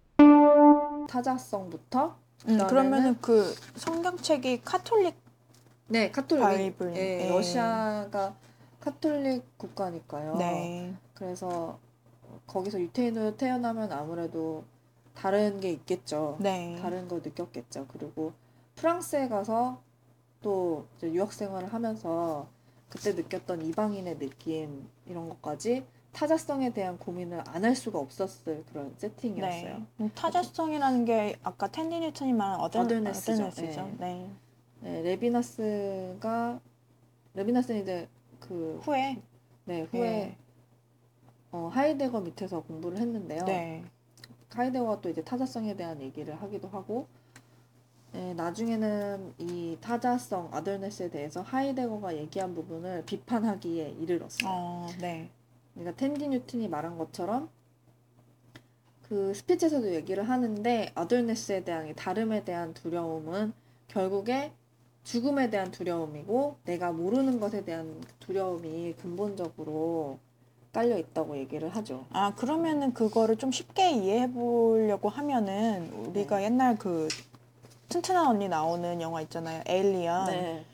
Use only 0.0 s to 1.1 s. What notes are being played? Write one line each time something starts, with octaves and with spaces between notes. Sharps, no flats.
D4